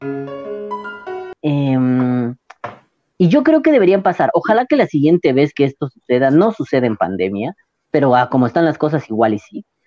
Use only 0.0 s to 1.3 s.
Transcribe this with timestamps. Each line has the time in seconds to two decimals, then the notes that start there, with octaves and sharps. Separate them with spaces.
0.01 C#3
0.27 C#5
0.44 G#3
0.71 B5
0.84 F6
1.07 F#4